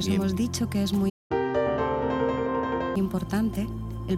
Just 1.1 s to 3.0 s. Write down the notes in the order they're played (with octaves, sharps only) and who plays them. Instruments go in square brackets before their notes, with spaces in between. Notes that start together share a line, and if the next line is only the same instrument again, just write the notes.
[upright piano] C3 G4 A#4
A#4 D5
D2
A4 C5
C3 A#4
C5
A#4
C5
C3 A#4
C5
A#4
C5
F3 A#4
C5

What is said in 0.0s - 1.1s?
eso Bien. hemos dicho que es muy